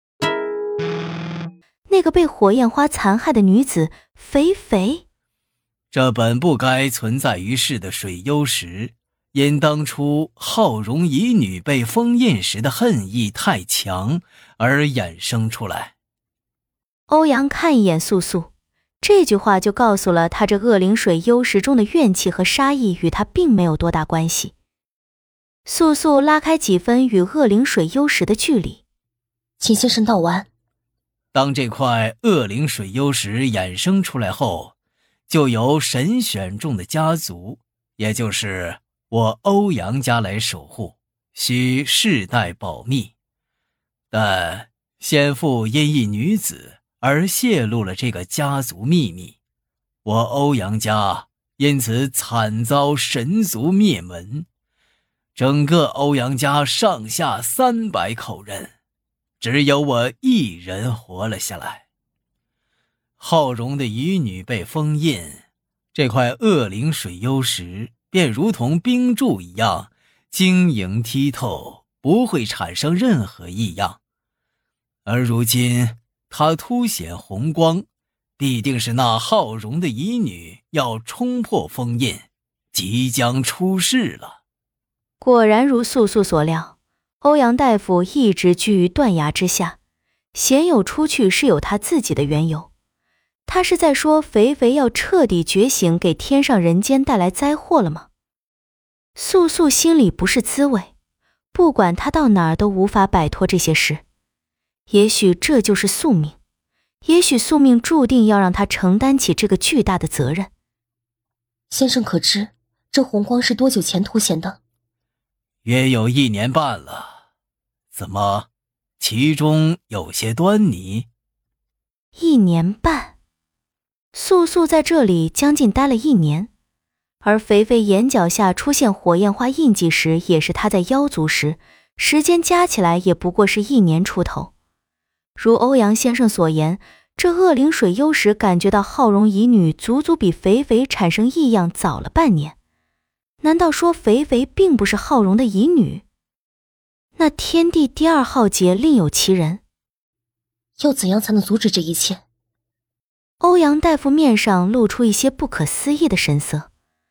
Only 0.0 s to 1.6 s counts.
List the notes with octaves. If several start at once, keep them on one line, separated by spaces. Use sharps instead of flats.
E4 G#4 A#4 E5
E3 F#3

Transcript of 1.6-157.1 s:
那个被火焰花残害的女子肥肥，这本不该存在于世的水幽石，因当初浩荣乙女被封印时的恨意太强而衍生出来。欧阳看一眼素素，这句话就告诉了他，这恶灵水幽石中的怨气和杀意与他并没有多大关系。素素拉开几分与恶灵水幽石的距离，请先生道完。当这块恶灵水幽石衍生出来后，就由神选中的家族，也就是我欧阳家来守护，需世代保密。但先父因一女子而泄露了这个家族秘密，我欧阳家因此惨遭神族灭门，整个欧阳家上下三百口人。只有我一人活了下来。浩荣的遗女被封印，这块恶灵水幽石便如同冰柱一样晶莹剔透，不会产生任何异样。而如今它凸显红光，必定是那浩荣的遗女要冲破封印，即将出世了。果然如素素所料。欧阳大夫一直居于断崖之下，鲜有出去是有他自己的缘由。他是在说肥肥要彻底觉醒，给天上人间带来灾祸了吗？素素心里不是滋味，不管他到哪儿都无法摆脱这些事。也许这就是宿命，也许宿命注定要让他承担起这个巨大的责任。先生可知这红光是多久前凸显的？约有一年半了。怎么，其中有些端倪？一年半，素素在这里将近待了一年，而肥肥眼角下出现火焰花印记时，也是他在妖族时，时间加起来也不过是一年出头。如欧阳先生所言，这恶灵水幽时感觉到浩荣乙女足足比肥肥产生异样早了半年，难道说肥肥并不是浩荣的乙女？那天地第二浩劫另有其人，要怎样才能阻止这一切？欧阳大夫面上露出一些不可思议的神色，